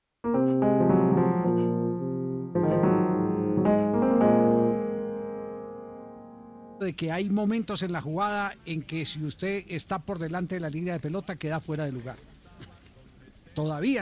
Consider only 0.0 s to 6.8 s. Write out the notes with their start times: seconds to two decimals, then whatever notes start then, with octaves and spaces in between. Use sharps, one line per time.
0.24 A#3
0.34 C3 C4
0.62 G#3
0.80 F3
0.89 F#3
1.12 F#3
1.17 F3
1.44 A#2 F3
2.00 C3
2.55 G#2 F3
2.63 D#3
2.72 F3
2.83 F#3
3.11 G#2
3.57 F#3
3.65 G#3
3.93 A#3
4.02 C4
4.11 A#3
4.21 A#2 G#3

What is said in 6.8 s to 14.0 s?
de que hay momentos en la jugada en que si usted está por delante de la línea de pelota queda fuera de lugar. Todavía